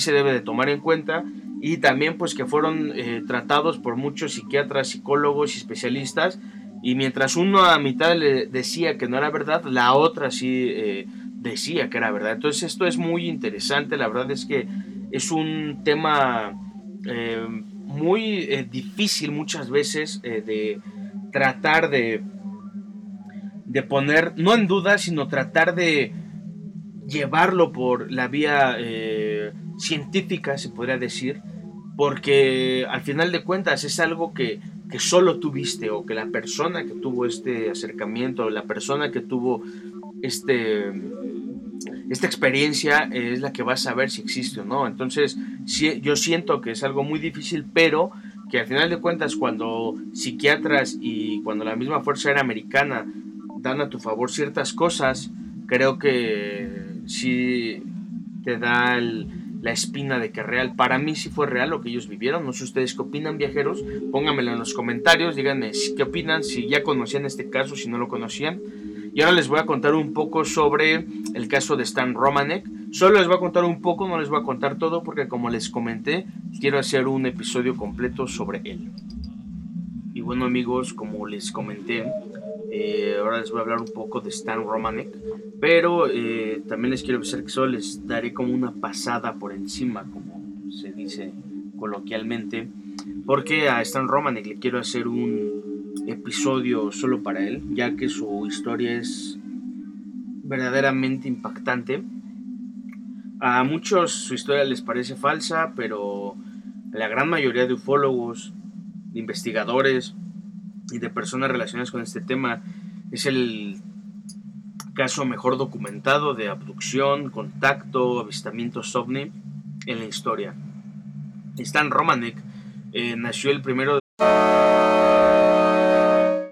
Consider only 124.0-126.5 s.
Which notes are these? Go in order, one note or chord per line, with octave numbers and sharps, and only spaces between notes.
F#3 A3 D#4 C#5 D#5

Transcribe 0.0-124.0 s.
se debe de tomar en cuenta y también pues que fueron eh, tratados por muchos psiquiatras, psicólogos y especialistas y mientras uno a mitad le decía que no era verdad, la otra sí eh, decía que era verdad. Entonces esto es muy interesante, la verdad es que es un tema muy difícil muchas veces de tratar de, de poner, no en duda, sino tratar de llevarlo por la vía eh, científica, se podría decir, porque al final de cuentas es algo que, que solo tuviste o que la persona que tuvo este acercamiento, la persona que tuvo este esta experiencia es la que va a saber si existe o no. Entonces, yo siento que es algo muy difícil, pero que al final de cuentas cuando psiquiatras y cuando la misma Fuerza Aérea Americana dan a tu favor ciertas cosas, creo que sí te da la espina de que real. Para mí sí fue real lo que ellos vivieron. No sé ustedes qué opinan, viajeros. Pónganmelo en los comentarios. Díganme qué opinan, si ya conocían este caso, si no lo conocían. Y ahora les voy a contar un poco sobre el caso de Stan Romanek. Solo les voy a contar un poco, no les voy a contar todo porque como les comenté, quiero hacer un episodio completo sobre él. Y bueno amigos, como les comenté, eh, ahora les voy a hablar un poco de Stan Romanek, pero eh, también les quiero avisar que solo les daré como una pasada por encima, como se dice coloquialmente, porque a Stan Romanek le quiero hacer un episodio solo para él, ya que su historia es verdaderamente impactante. A muchos su historia les parece falsa, pero la gran mayoría de ufólogos, de investigadores y de personas relacionadas con este tema es el caso mejor documentado de abducción, contacto, avistamientos ovni en la historia. Stan Romanek eh, nació el primero